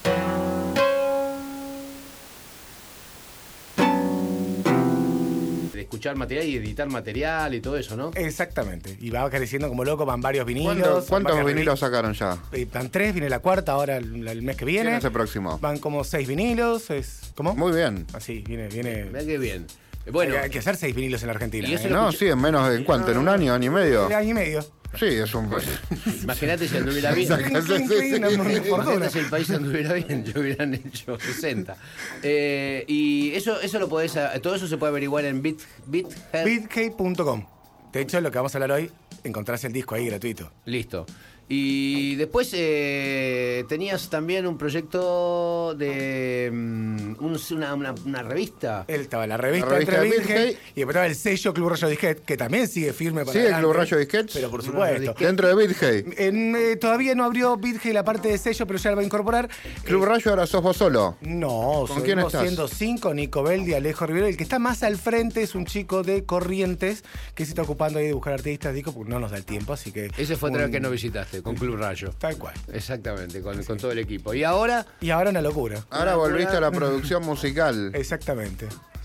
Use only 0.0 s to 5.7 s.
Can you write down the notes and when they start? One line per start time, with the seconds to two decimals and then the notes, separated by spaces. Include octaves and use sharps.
0.05 F2 E3 F#3
0.76 C#4 C5
3.78 G2 F#3 B3 C#4 A5
4.65 E2 G2 C3 E3 F3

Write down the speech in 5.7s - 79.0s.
de escuchar material y editar material y todo eso, ¿no? Exactamente. Y va creciendo como loco, van varios vinilos. ¿Cuántos, vinilos sacaron ya? Eh, Van tres, viene la cuarta ahora el, el mes que viene. ¿Quién es el próximo? Van como seis vinilos. Es, ¿Cómo? Muy bien. Así, viene, viene. Mirá qué bien. Bueno, hay, hay que hacer seis vinilos en la Argentina. ¿eh? No, sí, en menos de cuánto, en un año, año y medio. Un año y medio. Sí, es un. imagínate si anduviera bien. Imagínate si el país anduviera bien, yo hubieran hecho 60. Eh, y eso, eso lo podés, todo eso se puede averiguar en Bit. De hecho, lo que vamos a hablar hoy, encontrás el disco ahí gratuito. Listo. Y después eh, tenías también un proyecto de mm, un- una, una- una revista. Él estaba en la revista, La revista entre Bitcake. y después estaba el sello Club Rayo Disquet, que también sigue firme para ¿Sigue el. Club Rayo Disquets? Pero por Club supuesto. Dentro de BitHey. En, eh, todavía no abrió Bitcake la parte de sello, pero ya la va a incorporar. Club Eh, Rayo ahora sos vos solo. No, ¿Con quién estás? siendo cinco, Nico Beldi, Alejo Rivero. El que está más al frente es un chico de Corrientes que se está ocupando ahí de buscar artistas, discos, porque no nos da el tiempo, así que... Ese fue vez que no visitaste, con Club Rayo. Tal cual. Exactamente, con, con todo el equipo. Y ahora, Y ahora una locura. Ahora volviste a la producción musical. Exactamente.